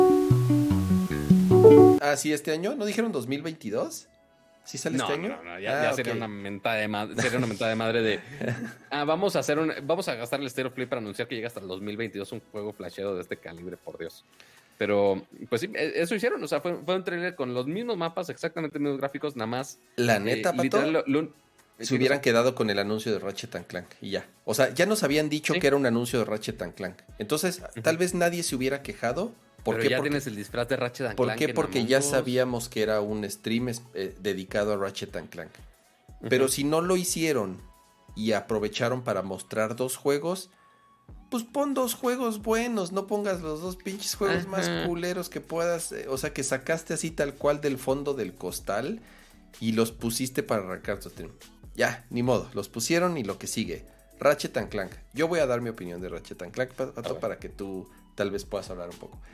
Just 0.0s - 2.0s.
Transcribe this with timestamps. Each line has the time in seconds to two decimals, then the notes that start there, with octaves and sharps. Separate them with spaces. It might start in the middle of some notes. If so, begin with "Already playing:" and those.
Already playing: F#4
0.10 D4
0.30 B2
0.50 D4
0.70 F#2
0.90 F#3
1.10 D2
1.30 F#3
1.50 A2 F#4
1.64 A4
1.71 D4
1.77 F#4